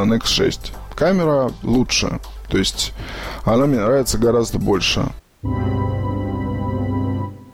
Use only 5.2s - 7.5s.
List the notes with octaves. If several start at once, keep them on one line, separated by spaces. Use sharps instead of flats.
G#1 C#2 G2 B2 C4 B5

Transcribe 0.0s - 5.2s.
Next 6. Камера лучше. То есть она мне нравится гораздо больше.